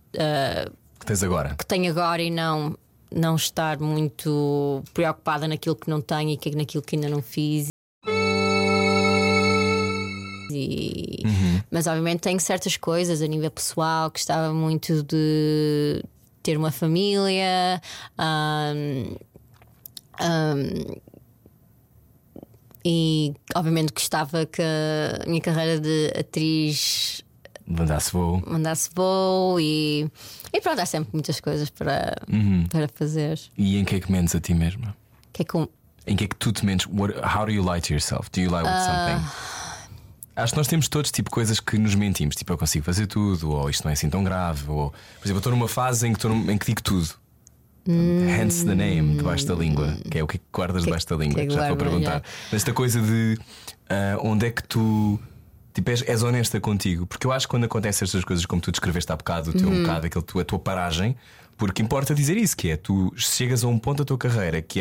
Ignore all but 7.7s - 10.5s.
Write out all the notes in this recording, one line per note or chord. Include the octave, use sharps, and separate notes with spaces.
G2 G3 A4 E6 C#7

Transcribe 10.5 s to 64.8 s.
E... Mas obviamente tenho certas coisas a nível pessoal, gostava muito de ter uma família. ahm, ahm, e obviamente gostava que a minha carreira de atriz Mandasse voo. mandasse voo e, e pronto, há sempre muitas coisas para, para fazer. E em que é que mentes a ti mesma? Que é com, Em que é que tu te mentes? What- how do you lie to yourself? Do you lie with Ah. something? Acho que nós temos todos tipo coisas que nos mentimos, tipo eu consigo fazer tudo, ou isto não é assim tão grave, ou por exemplo, eu estou numa fase em que, num- em que digo tudo. Hence the name, debaixo da língua, que é o que é que guardas debaixo da língua, que é que já estou a perguntar. Mas esta coisa de ah, onde é que tu tipo, és, és honesta contigo, porque eu acho que quando acontecem estas coisas, como tu descreveste há bocado, o teu Uhum. um bocado, aquele, a tua paragem, porque importa dizer isso, que é tu chegas a um ponto da tua carreira que